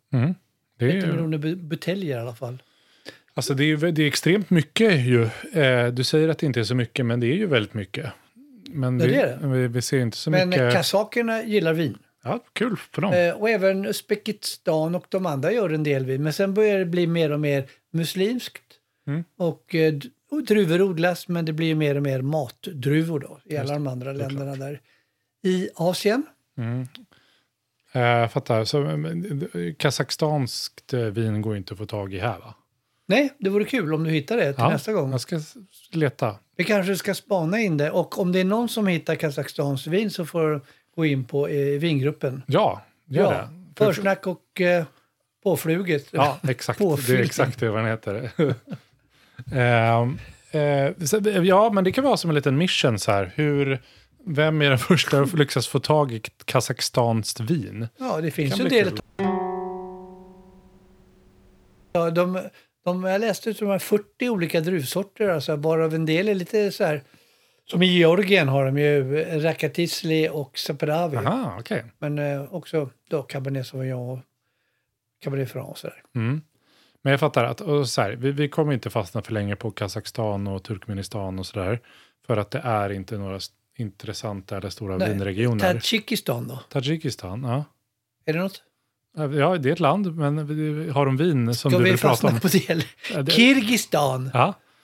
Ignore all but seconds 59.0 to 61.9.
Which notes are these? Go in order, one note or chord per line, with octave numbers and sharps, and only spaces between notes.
F#3 G3